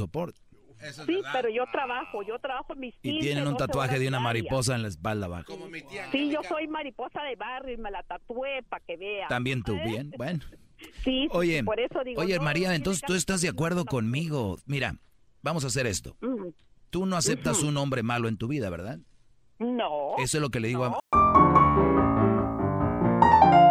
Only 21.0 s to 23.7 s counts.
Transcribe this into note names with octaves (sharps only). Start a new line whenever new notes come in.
F1 D6
E2 D3 F3 C#6
D2 C#6
C#3 E3 G3
A1
A2 G3
A1
G2 D3 G3
A#1
A#2 F3
E2 A#5
A5
D3 F3 G5
F5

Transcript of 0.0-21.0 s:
support. sí, pero yo trabajo, yo trabajo en mis Y 15, tienen un 12 tatuaje de una mariposa en la espalda baja. Sí, yo soy mariposa de barrio y me la tatué para que vea. También tú, ¿Eh? bien, bueno. Sí, Oye, por eso digo, oye no, María, entonces tú estás de acuerdo conmigo. Mira, vamos a hacer esto. Tú no aceptas un hombre malo en tu vida, ¿verdad? No. Eso es lo que le digo a- no.